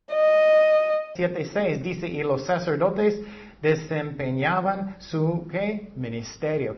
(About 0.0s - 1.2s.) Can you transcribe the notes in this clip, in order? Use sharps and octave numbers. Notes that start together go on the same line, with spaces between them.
D#5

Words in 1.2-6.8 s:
7.6 dice, y los sacerdotes desempeñaban su ministerio.